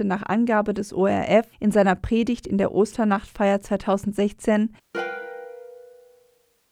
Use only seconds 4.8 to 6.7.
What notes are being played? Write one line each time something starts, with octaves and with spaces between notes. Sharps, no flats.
A#4 B4 F5 G5